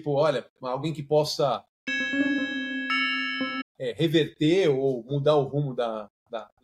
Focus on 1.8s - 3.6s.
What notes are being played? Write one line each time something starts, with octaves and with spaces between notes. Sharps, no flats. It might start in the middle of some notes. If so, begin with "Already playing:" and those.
C4 G#6 C#7 E7 G7
C4
C#4
D4
C#4
C4
E6 A6 C#7 F7
C4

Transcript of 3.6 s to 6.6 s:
é, reverter ou mudar o rumo da, da-